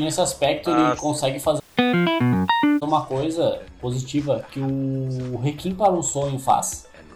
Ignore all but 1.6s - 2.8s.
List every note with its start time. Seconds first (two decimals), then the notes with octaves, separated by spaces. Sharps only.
1.79 B3
1.93 F3
2.07 E4
2.20 B2
2.33 F#2
2.49 A#5
2.63 D4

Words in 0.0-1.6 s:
nesse aspecto Ah, ele consegue fazer